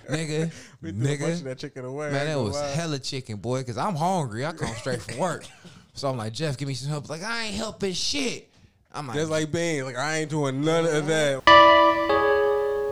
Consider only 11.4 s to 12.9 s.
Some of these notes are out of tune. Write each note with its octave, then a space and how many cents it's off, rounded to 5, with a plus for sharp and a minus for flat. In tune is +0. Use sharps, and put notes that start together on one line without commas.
E4 +0 D5 +0 B5 +0
G#4 +0 C#5 +0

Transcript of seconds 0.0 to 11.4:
nigga, We threw a of that chicken away. Man, that was hella chicken, boy. Cause I'm hungry. I come straight from work, so I'm like, Jeff, give me some help. Like I ain't helping shit. I'm like, Just like Bane, like I ain't doing none of that.